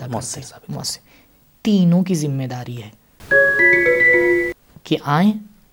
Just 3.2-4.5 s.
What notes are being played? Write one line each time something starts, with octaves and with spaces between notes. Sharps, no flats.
G#4 C#5 G#6
F4 B6
C#7
B4 C#7
B6
F4 C#7